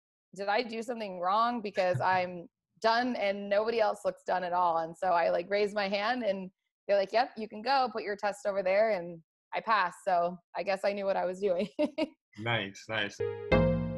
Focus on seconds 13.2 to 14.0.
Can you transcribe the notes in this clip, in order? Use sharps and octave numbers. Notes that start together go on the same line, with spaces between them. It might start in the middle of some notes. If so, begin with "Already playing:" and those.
Already playing: G#2 G#4 A#4
A#1 G#2 E3 A#3 C5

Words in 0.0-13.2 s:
did i do something wrong? Because i'm done and nobody else looks done at all. And so i like raised my hand and they're like yep you can go. Put your test over there. And i passed. So i guess i knew what i was doing. Nice nice.